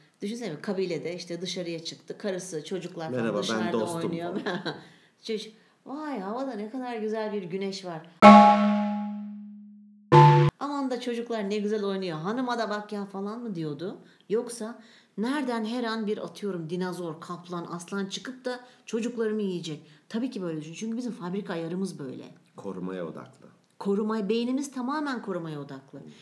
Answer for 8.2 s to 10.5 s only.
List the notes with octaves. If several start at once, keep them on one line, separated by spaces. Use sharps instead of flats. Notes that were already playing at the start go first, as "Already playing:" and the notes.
G#3 D#5 G#5 C#6
D3 F4 A5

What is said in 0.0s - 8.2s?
Düşünsene kabilede işte dışarıya çıktı. Karısı, çocuklar falan Merhaba, ben dışarıda dostum oynuyor. Çocuk- Vay havada ne kadar güzel bir güneş var.